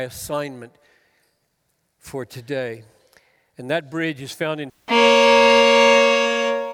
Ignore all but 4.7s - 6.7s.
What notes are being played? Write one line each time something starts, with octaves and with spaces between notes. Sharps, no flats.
A#3 C#5